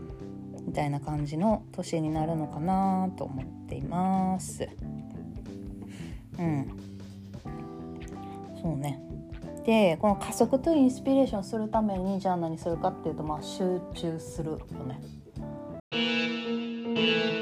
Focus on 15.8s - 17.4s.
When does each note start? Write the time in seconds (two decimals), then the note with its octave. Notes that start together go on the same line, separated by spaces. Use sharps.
15.93 E3 A#3
16.44 A#3
16.85 A#3
16.96 E3 A3